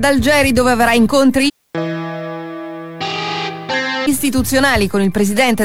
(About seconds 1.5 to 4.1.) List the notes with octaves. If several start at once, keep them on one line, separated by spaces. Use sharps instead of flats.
E3 D#5
G4 G#4
C4 A5 G6 G#6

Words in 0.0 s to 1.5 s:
Algeri dove avrà incontri